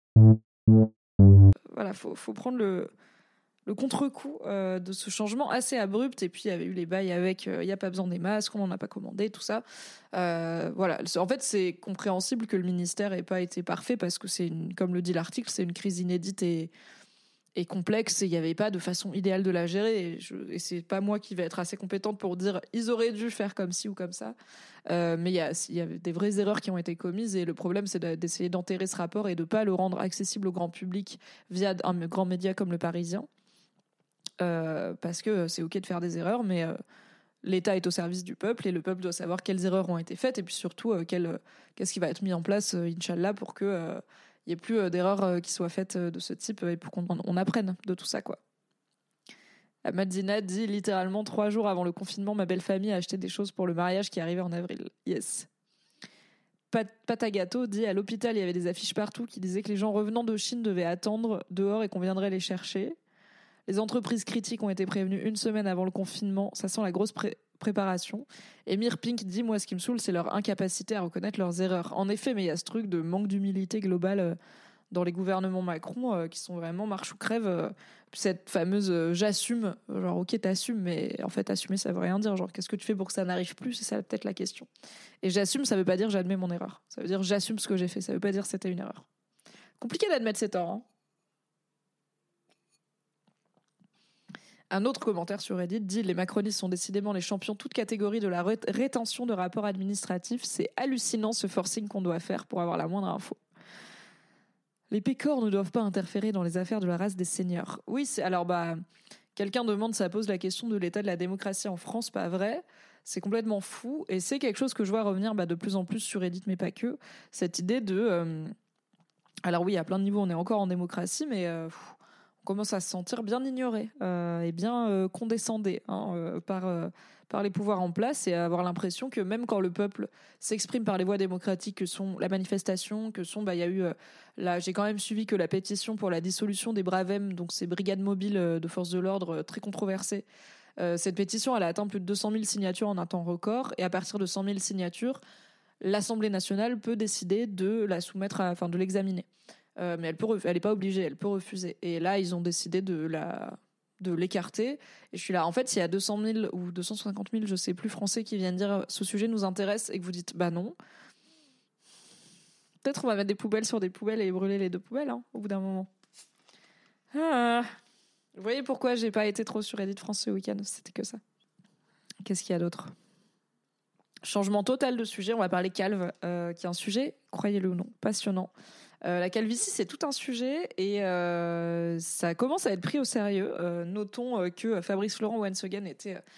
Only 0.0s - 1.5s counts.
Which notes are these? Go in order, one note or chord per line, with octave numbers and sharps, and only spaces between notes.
A2
A2
G2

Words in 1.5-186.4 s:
voilà, faut, faut prendre le, le contre-coup euh, de ce changement assez abrupt. Et puis, il y avait eu les bails avec, il n'y a pas besoin des masques, on n'en a pas commandé, tout ça. voilà. En fait, c'est compréhensible que le ministère ait pas été parfait parce que c'est comme le dit l'article, c'est une crise inédite et et complexe et il n'y avait pas de façon idéale de la gérer. Et, et c'est pas moi qui vais être assez compétente pour dire ils auraient dû faire comme ci ou comme ça. Euh, mais il y a, des vraies erreurs qui ont été commises et le problème c'est d'essayer d'enterrer ce rapport et de pas le rendre accessible au grand public via un grand média comme le Parisien. Euh, parce que c'est ok de faire des erreurs mais euh, l'État est au service du peuple et le peuple doit savoir quelles erreurs ont été faites et puis surtout qu'est-ce qui va être mis en place euh, pour que il n'y ait plus euh, d'erreurs euh, qui soient faites euh, de ce type et pour qu'on on apprenne de tout ça, quoi. Madina dit littéralement trois jours avant le confinement, ma belle famille a acheté des choses pour le mariage qui arrivait en avril. Yes. Patagato dit à l'hôpital, il y avait des affiches partout qui disaient que les gens revenant de Chine devaient attendre dehors et qu'on viendrait les chercher. Les entreprises critiques ont été prévenues une semaine avant le confinement. Ça sent la grosse préparation. Et Pink dit, moi, ce qui me saoule, c'est leur incapacité à reconnaître leurs erreurs. En effet, mais il y a ce truc de manque d'humilité globale euh, dans les gouvernements Macron euh, qui sont vraiment marche ou crève. Euh, cette fameuse j'assume, genre ok t'assumes, mais en fait assumer ça veut rien dire. Genre qu'est-ce que tu fais pour que ça n'arrive plus? C'est ça peut-être la question. Et j'assume, ça veut pas dire j'admets mon erreur. Ça veut dire j'assume ce que j'ai fait. Ça veut pas dire c'était une erreur. Compliqué d'admettre ses torts. Hein. Un autre commentaire sur Reddit dit les macronistes sont décidément les champions toute catégorie de la rétention de rapports administratifs. C'est hallucinant ce forcing qu'on doit faire pour avoir la moindre info. Les pécores ne doivent pas interférer dans les affaires de la race des seigneurs. Oui, alors bah quelqu'un demande, ça pose la question de l'état de la démocratie en France, pas vrai? C'est complètement fou et c'est quelque chose que je vois revenir bah, de plus en plus sur Reddit, mais pas que. Cette idée de euh, alors oui, à plein de niveaux, on est encore en démocratie, mais euh, commence à se sentir bien ignoré euh, et bien euh, condescendé hein, euh, par par les pouvoirs en place et avoir l'impression que même quand le peuple s'exprime par les voies démocratiques que sont la manifestation, que sont bah il y a eu là j'ai quand même suivi que la pétition pour la dissolution des Bravem donc ces brigades mobiles de forces de l'ordre très controversées cette pétition elle a atteint plus de 200 000 signatures en un temps record et à partir de 100 000 signatures l'Assemblée nationale peut décider de la soumettre à, enfin de l'examiner. Euh, mais elle peut, elle est pas obligée, elle peut refuser. Et là, ils ont décidé de la de l'écarter. Et je suis là. En fait, s'il y a 200 000 ou 250 000, je sais plus, français qui viennent dire ce sujet nous intéresse et que vous dites bah non, peut-être on va mettre des poubelles sur des poubelles et brûler les deux poubelles hein, au bout d'un moment. Ah. Vous voyez pourquoi j'ai pas été trop sur Reddit France ce week-end? C'était que ça. Qu'est-ce qu'il y a d'autre? Changement total de sujet, on va parler calve, euh, qui est un sujet, croyez-le ou non, passionnant. Euh, la calvitie, c'est tout un sujet et euh, ça commence à être pris au sérieux. Euh, notons euh, que Fabrice Laurent again était